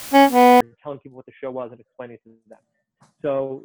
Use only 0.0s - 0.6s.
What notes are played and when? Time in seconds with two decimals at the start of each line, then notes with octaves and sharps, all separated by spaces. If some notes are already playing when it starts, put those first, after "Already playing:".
0.14 C#4
0.30 B3